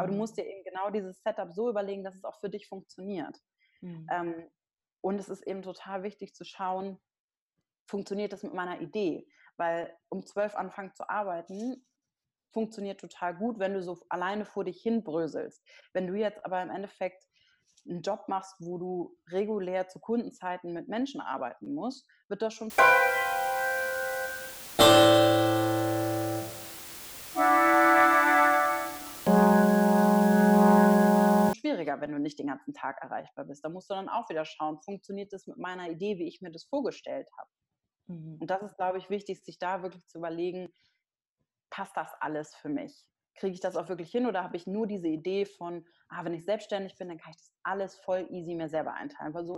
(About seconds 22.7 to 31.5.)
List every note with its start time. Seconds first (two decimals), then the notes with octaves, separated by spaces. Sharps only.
22.78 B4 C5 F5 G5
24.79 A2 D4 C5
27.36 D4 E4 F#5 D6
29.27 F#3 G#3